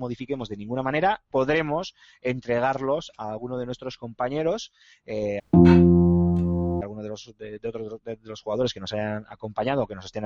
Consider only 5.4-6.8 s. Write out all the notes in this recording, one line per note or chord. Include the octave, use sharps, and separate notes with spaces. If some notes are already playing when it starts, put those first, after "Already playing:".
F2 F3